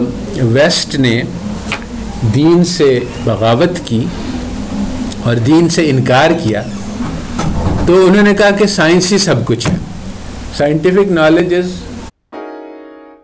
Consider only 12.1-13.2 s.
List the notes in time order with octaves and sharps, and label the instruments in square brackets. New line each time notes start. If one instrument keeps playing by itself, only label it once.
[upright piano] C#4 D#4 E4 F#4 G#4 A#4